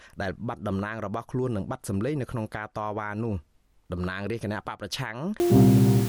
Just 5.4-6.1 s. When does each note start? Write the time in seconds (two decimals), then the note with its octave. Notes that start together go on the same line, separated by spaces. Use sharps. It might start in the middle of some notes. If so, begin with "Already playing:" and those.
Already playing: F4
5.50 C2 A#2 G3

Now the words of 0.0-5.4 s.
ដែលបាត់តំណែងរបស់ខ្លួននិងបាត់សម្លេងនៅក្នុងការតវ៉ានោះ។តំណាងរាជគណៈបកប្រឆាំង